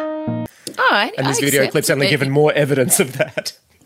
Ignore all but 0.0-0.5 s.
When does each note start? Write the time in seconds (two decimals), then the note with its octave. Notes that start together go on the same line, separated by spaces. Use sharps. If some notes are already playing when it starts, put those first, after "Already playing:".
Already playing: D#4
0.27 A#2 F3 A#3